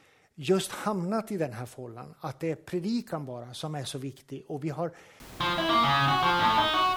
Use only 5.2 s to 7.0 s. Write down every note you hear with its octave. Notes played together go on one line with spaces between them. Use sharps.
F3
E4
A#3
C#3
F#4
F3
A2
D#4
F#4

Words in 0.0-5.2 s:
just hamnat i den här fållan. Att det är predikan bara som är så viktig och vi har,